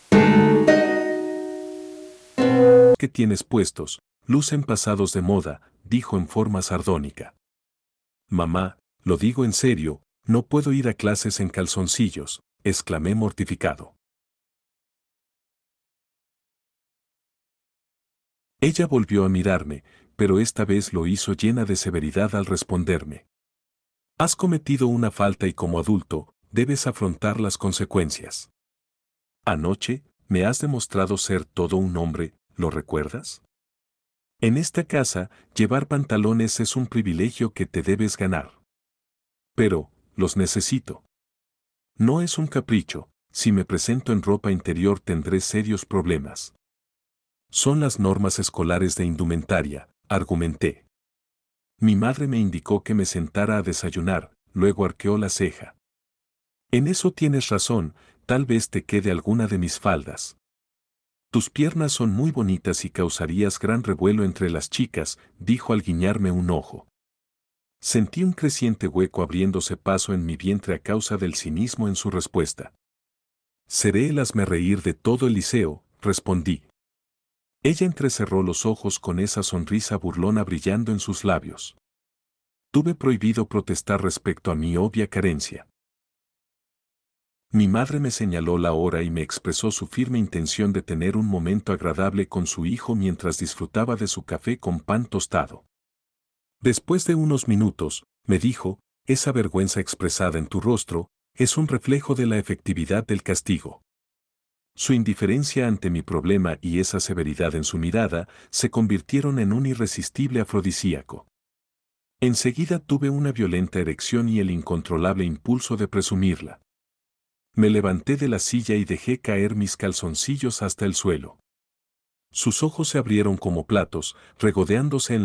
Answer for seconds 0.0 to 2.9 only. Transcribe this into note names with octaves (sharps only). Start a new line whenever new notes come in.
D3 G#3 A3 D#4 F#4 A4
D#4 F#4 D#5
B2 B3 C4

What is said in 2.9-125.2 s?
que tienes puestos, lucen pasados de moda, dijo en forma sardónica. Mamá, lo digo en serio, no puedo ir a clases en calzoncillos, exclamé mortificado. Ella volvió a mirarme, pero esta vez lo hizo llena de severidad al responderme. Has cometido una falta y como adulto, debes afrontar las consecuencias. Anoche, me has demostrado ser todo un hombre, ¿lo recuerdas? En esta casa, llevar pantalones es un privilegio que te debes ganar. Pero, los necesito. No es un capricho, si me presento en ropa interior tendré serios problemas. Son las normas escolares de indumentaria, argumenté. Mi madre me indicó que me sentara a desayunar, luego arqueó la ceja. En eso tienes razón, tal vez te quede alguna de mis faldas. Tus piernas son muy bonitas y causarías gran revuelo entre las chicas, dijo al guiñarme un ojo. Sentí un creciente hueco abriéndose paso en mi vientre a causa del cinismo en su respuesta. Seré el reír de todo el liceo, respondí. Ella entrecerró los ojos con esa sonrisa burlona brillando en sus labios. Tuve prohibido protestar respecto a mi obvia carencia. Mi madre me señaló la hora y me expresó su firme intención de tener un momento agradable con su hijo mientras disfrutaba de su café con pan tostado. Después de unos minutos, me dijo, esa vergüenza expresada en tu rostro, es un reflejo de la efectividad del castigo. Su indiferencia ante mi problema y esa severidad en su mirada se convirtieron en un irresistible afrodisíaco. Enseguida tuve una violenta erección y el incontrolable impulso de presumirla. Me levanté de la silla y dejé caer mis calzoncillos hasta el suelo. Sus ojos se abrieron como platos, regodeándose en